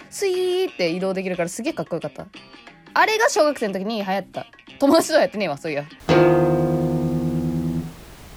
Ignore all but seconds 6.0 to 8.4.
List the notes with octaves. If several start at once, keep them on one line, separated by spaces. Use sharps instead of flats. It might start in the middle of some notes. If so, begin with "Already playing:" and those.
E2 D#3 F3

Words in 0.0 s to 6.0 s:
スイーって移動できるからすげえかっこよかった。あれが小学生の時に流行った。友達とはやってねえわ、そういや。